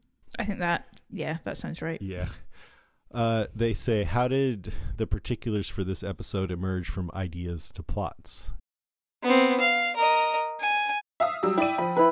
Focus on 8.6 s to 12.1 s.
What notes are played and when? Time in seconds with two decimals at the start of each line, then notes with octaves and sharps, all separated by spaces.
9.23 B3 C4
9.60 F5
9.96 A#4 D#5
10.61 G#5
11.20 E5 F5 D#6
11.43 F#3 G3 E6
11.58 E4 D5 G5 D#7
11.78 F3 B5
11.97 E4 B4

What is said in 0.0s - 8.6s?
I think that yeah, that sounds right. Yeah. Uh, they say, How did the particulars for this episode emerge from ideas to plots?